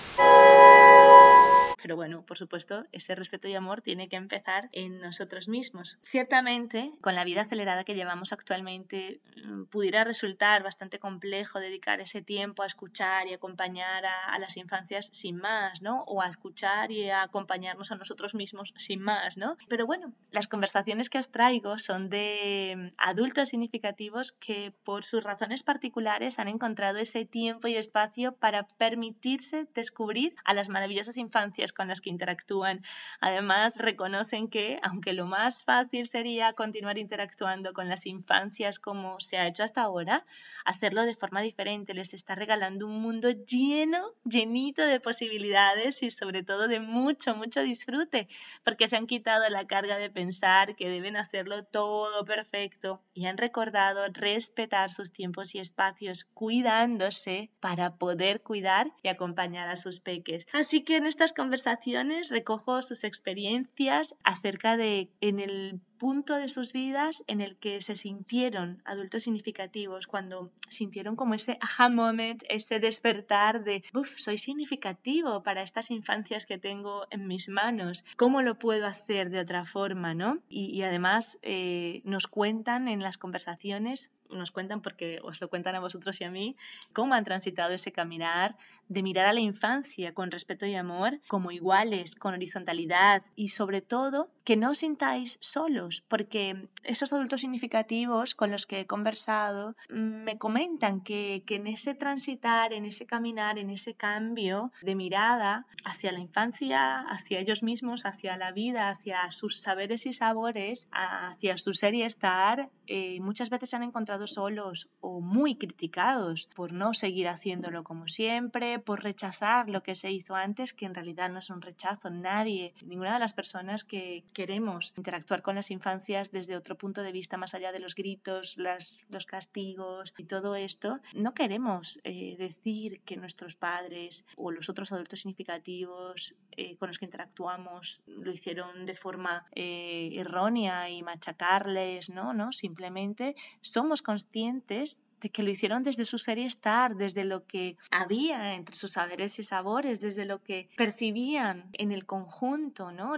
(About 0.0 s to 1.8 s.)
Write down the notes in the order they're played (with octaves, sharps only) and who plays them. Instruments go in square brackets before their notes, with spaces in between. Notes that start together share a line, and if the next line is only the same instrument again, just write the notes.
[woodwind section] C#2 F#3 G#5 B5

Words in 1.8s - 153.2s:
Pero bueno, por supuesto, ese respeto y amor tiene que empezar en nosotros mismos. Ciertamente, con la vida acelerada que llevamos actualmente, pudiera resultar bastante complejo dedicar ese tiempo a escuchar y acompañar a, las infancias sin más, ¿no? O a escuchar y a acompañarnos a nosotros mismos sin más, ¿no? Pero bueno, las conversaciones que os traigo son de mm, adultos significativos que por sus razones particulares han encontrado ese tiempo y espacio para permitirse descubrir a las maravillosas infancias con las que interactúan. Además, reconocen que, aunque lo más fácil sería continuar interactuando con las infancias como se ha hecho hasta ahora, hacerlo de forma diferente les está regalando un mundo lleno, llenito de posibilidades y sobre todo de mucho, mucho disfrute, porque se han quitado la carga de pensar que deben hacerlo todo perfecto y han recordado respetar sus tiempos y espacios, cuidándose para poder cuidar y acompañar a sus peques. Así que en estas conversaciones recojo sus experiencias acerca de en el punto de sus vidas en el que se sintieron adultos significativos, cuando sintieron como ese aha moment, ese despertar de, uff, soy significativo para estas infancias que tengo en mis manos, ¿cómo lo puedo hacer de otra forma? ¿no? Y, además eh, nos cuentan en las conversaciones nos cuentan, porque os lo cuentan a vosotros y a mí, cómo han transitado ese caminar de mirar a la infancia con respeto y amor, como iguales, con horizontalidad y sobre todo que no os sintáis solos, porque esos adultos significativos con los que he conversado mm, me comentan que, que en ese transitar, en ese caminar, en ese cambio de mirada hacia la infancia, hacia ellos mismos, hacia la vida, hacia sus saberes y sabores, hacia su ser y estar, eh, muchas veces han encontrado solos o muy criticados por no seguir haciéndolo como siempre, por rechazar lo que se hizo antes, que en realidad no es un rechazo. Nadie, ninguna de las personas que queremos interactuar con las infancias desde otro punto de vista, más allá de los gritos, los castigos y todo esto, no queremos eh, decir que nuestros padres o los otros adultos significativos eh, con los que interactuamos lo hicieron de forma eh, errónea y machacarles, no, no, simplemente somos conscientes conscientes de que lo hicieron desde su ser y estar, desde lo que había entre sus saberes y sabores, desde lo que percibían en el conjunto, ¿no?